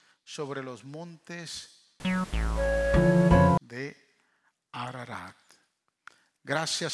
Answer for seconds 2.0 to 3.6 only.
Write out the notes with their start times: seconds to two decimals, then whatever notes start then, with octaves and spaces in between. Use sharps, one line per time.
2.05 F#3
2.33 A1
2.57 C#5
2.94 D3 E3 F3
3.31 F2 C#3 F3 B4 C#5 B5